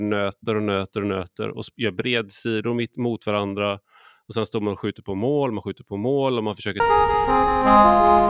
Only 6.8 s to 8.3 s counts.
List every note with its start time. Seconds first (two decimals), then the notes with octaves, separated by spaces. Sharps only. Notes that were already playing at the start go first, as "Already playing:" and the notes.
Already playing: A#4
6.90 G#4
7.08 G#4
7.27 C4 G#4
7.46 C4
7.65 G#3 G#4
7.84 F4
8.03 G#3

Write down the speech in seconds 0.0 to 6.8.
nöter och nöter och nöter och gör bredsidor mitt mot varandra. Och Sen står man och skjuter på mål, man skjuter på mål och man försöker